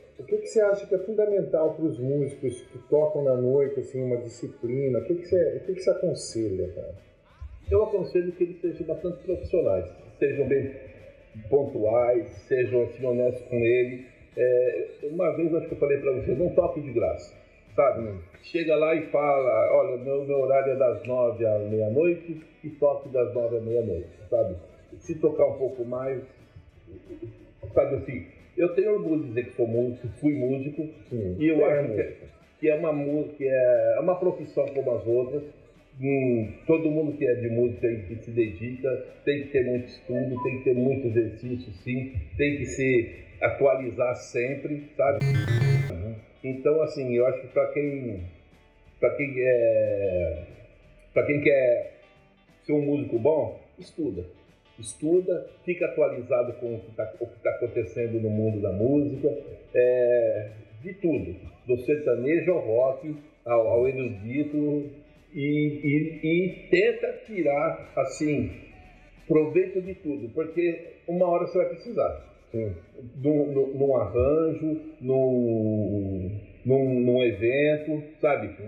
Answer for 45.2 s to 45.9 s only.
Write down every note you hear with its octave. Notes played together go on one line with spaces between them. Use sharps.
C#3
G#2
A#2
C#3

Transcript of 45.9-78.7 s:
Uhum. Então, assim, eu acho que para quem, para quem é, para quem quer ser um músico bom, estuda estuda, fica atualizado com o que está tá acontecendo no mundo da música, é, de tudo, do sertanejo ao rock, ao, ao erudito, e, e, e, tenta tirar, assim, proveito de tudo, porque uma hora você vai precisar. Num, num arranjo, num, num, num, evento, sabe?